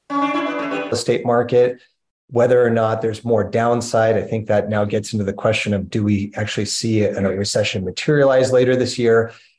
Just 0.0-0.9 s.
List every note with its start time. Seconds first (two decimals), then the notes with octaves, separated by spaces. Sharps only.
0.10 C#4
0.22 D4
0.34 C#4 E4
0.46 B3 D4
0.59 A3 C#4
0.71 G3 B3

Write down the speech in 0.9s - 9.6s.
estate market. Whether or not there's more downside, I think that now gets into the question of do we actually see a, a recession materialize later this year?